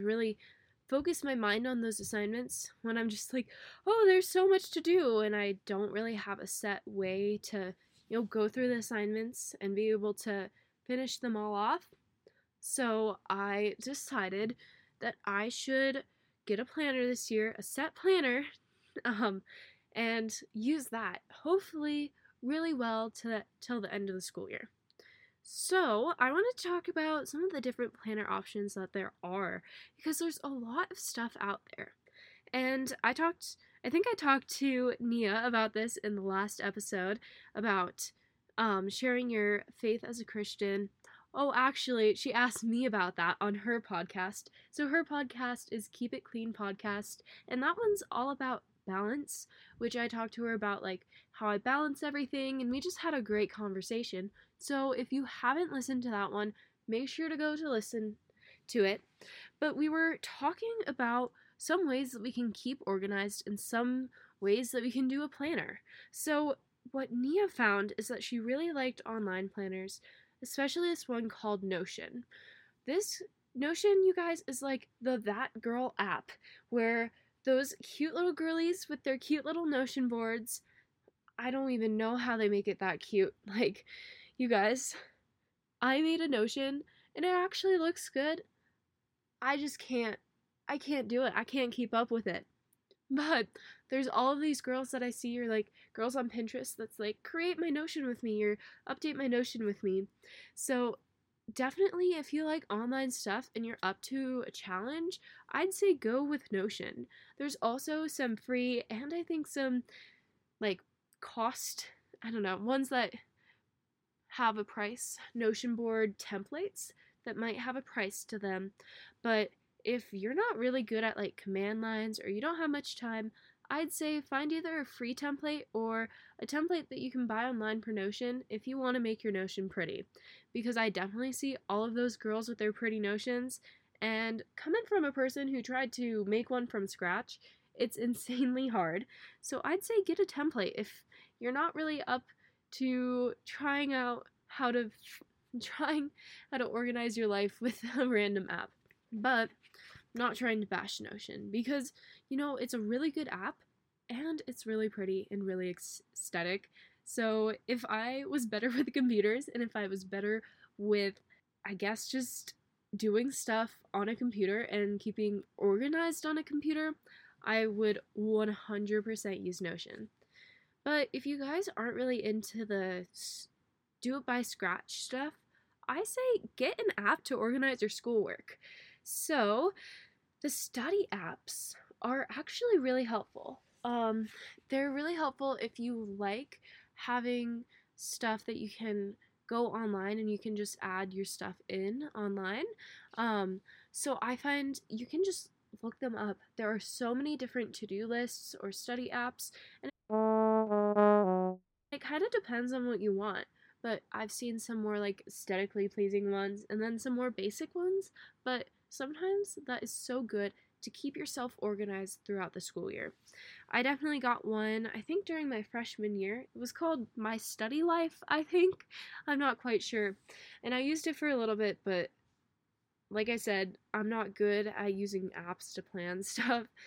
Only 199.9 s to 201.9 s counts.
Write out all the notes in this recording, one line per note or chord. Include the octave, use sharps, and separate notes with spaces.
A3
G#3
G#3
F#3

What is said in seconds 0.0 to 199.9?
really focus my mind on those assignments when I'm just like, oh, there's so much to do and I don't really have a set way to, you know, go through the assignments and be able to finish them all off. So I decided that I should get a planner this year, a set planner, um, and use that hopefully really well to till the end of the school year. So, I want to talk about some of the different planner options that there are because there's a lot of stuff out there. And I talked, I think I talked to Nia about this in the last episode about um, sharing your faith as a Christian Oh, actually, she asked me about that on her podcast. So her podcast is Keep It Clean Podcast, and that one's all about balance, which I talked to her about like how I balance everything, and we just had a great conversation. So if you haven't listened to that one, make sure to go to listen to it. But we were talking about some ways that we can keep organized and some ways that we can do a planner. So what Nia found is that she really liked online planners especially this one called Notion. This Notion, you guys, is like the That Girl app where those cute little girlies with their cute little Notion boards. I don't even know how they make it that cute. Like, you guys, I made a Notion and it actually looks good. I just can't. I can't do it. I can't keep up with it. But there's all of these girls that I see are like girls on Pinterest that's like create my Notion with me or update my Notion with me. So definitely if you like online stuff and you're up to a challenge, I'd say go with Notion. There's also some free and I think some like cost, I don't know, ones that have a price, Notion board templates that might have a price to them, but if you're not really good at like command lines or you don't have much time, I'd say find either a free template or a template that you can buy online for Notion if you want to make your Notion pretty. Because I definitely see all of those girls with their pretty Notions, and coming from a person who tried to make one from scratch, it's insanely hard. So I'd say get a template if you're not really up to trying out how to trying how to organize your life with a random app. But not trying to bash Notion because you know it's a really good app and it's really pretty and really aesthetic. So if I was better with computers and if I was better with I guess just doing stuff on a computer and keeping organized on a computer, I would 100% use Notion. But if you guys aren't really into the do it by scratch stuff, I say get an app to organize your schoolwork. So, the study apps are actually really helpful. Um, they're really helpful if you like having stuff that you can go online and you can just add your stuff in online. Um, so I find you can just look them up. There are so many different to do lists or study apps, and